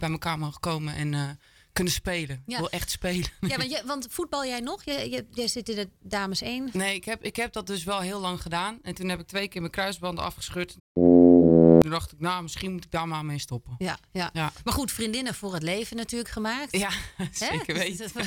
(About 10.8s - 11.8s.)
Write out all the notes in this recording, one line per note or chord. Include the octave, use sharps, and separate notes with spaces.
F2
E2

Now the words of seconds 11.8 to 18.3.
Toen dacht ik, nou, misschien moet ik daar maar mee stoppen. Ja, ja. Ja. Maar goed, vriendinnen voor het leven natuurlijk gemaakt. Ja, zeker weten.